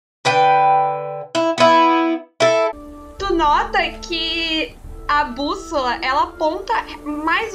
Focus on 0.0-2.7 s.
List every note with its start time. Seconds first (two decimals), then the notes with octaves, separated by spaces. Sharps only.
0.25 D3 B4 G5
1.35 E4
1.58 B3 E4
2.40 E4 A4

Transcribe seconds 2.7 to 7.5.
Tu nota que a bússola, ela aponta mais